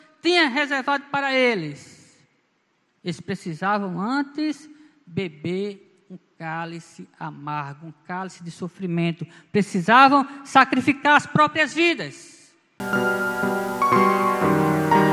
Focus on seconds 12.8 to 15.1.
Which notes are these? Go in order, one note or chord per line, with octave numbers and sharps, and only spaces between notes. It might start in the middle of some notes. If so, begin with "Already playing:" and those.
Already playing: B2 G3 F6
B2 G3 F6
B2 G3
C#6
B2 G3 C6
F#2 D#3 G3
D#3 G3 A#5